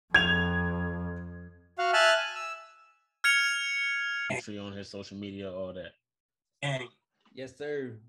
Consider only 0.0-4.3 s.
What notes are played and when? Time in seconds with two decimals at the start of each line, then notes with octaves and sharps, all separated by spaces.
0.14 F2 G#6 F7
1.78 F#4 F5 F#5
1.93 E5 G#5 A5 F6 F#6
2.17 G#5
2.35 E6
3.24 F6 G#6 C#7 F7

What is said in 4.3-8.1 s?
link tree on his social media, all that. Gang. Yes, sir.